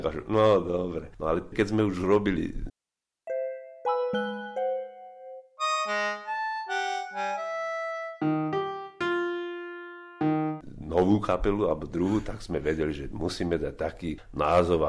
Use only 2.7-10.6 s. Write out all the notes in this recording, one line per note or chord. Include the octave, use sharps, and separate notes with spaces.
C5 E5
B4 G#5 B5 E6
G#3 B4 G#5 F#6 G7
C5 F#5
D#5 C#6 D#6
G#3
A5
G4 F#5
G3 G#5
E5
D#3
G4
F4
D#3